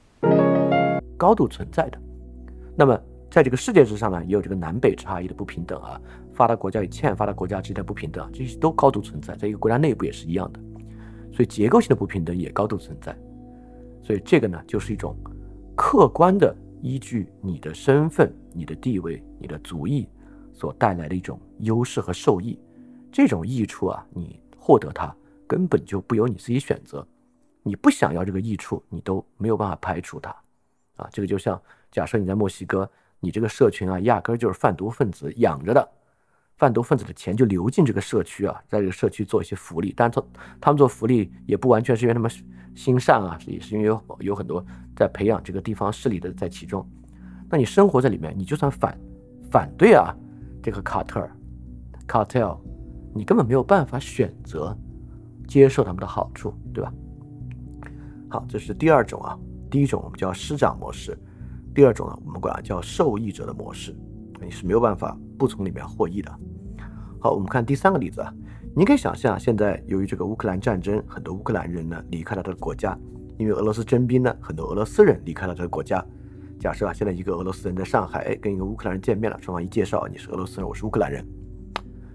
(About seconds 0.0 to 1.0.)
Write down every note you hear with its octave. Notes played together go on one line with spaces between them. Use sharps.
C#3 F3 G#3 A#4
D#5
C#5
D#5
F5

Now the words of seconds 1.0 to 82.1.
高度存在的。那么在这个世界之上呢，也有这个南北差异的不平等啊。发达国家与欠发达国家之间的不平等，这些都高度存在，在一个国家内部也是一样的，所以结构性的不平等也高度存在。所以这个呢，就是一种客观的依据你的身份、你的地位、你的族裔所带来的一种优势和受益。这种益处啊，你获得它根本就不由你自己选择，你不想要这个益处，你都没有办法排除它。啊，这个就像假设你在墨西哥，你这个社群啊，压根就是贩毒分子养着的。贩毒分子的钱就流进这个社区啊，在这个社区做一些福利，但是他们做福利也不完全是因为他们心善啊，也是因为有有很多在培养这个地方势力的在其中。那你生活在里面，你就算反反对啊这个卡特尔 cartel，你根本没有办法选择接受他们的好处，对吧？好，这是第二种啊，第一种我们叫师长模式，第二种呢我们管它叫受益者的模式，你是没有办法不从里面获益的。好，我们看第三个例子啊，你可以想象，现在由于这个乌克兰战争，很多乌克兰人呢离开了他的国家，因为俄罗斯征兵呢，很多俄罗斯人离开了这个国家。假设啊，现在一个俄罗斯人在上海，哎，跟一个乌克兰人见面了，双方一介绍，你是俄罗斯人，我是乌克兰人。